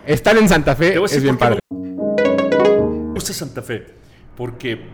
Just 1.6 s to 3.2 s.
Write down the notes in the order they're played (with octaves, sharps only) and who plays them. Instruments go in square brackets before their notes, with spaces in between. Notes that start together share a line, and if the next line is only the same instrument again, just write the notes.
[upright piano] F#2
D#3 G#3 D#4
[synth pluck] B4
[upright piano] F#2 [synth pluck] C#5
[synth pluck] C#5
[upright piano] D#3 G#3 D#4 [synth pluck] B4
[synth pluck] F#4
G#4
[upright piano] D#2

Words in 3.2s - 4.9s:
gusta Santa Fe. Porque